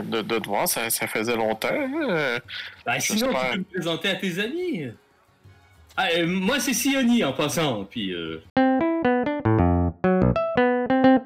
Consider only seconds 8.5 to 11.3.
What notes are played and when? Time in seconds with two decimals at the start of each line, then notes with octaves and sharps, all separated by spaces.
8.57 C4
8.81 E4
9.05 B3
9.26 D4
9.45 A2
9.59 F2
10.04 F#3
10.22 B1
10.36 E5
10.57 B3
10.90 C4
11.04 C4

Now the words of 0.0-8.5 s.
de, de te voir. Ça, ça faisait longtemps. Bah, sinon, tu peux me présenter à tes amis. Ah, euh, moi, c'est Sioni en passant, puis euh,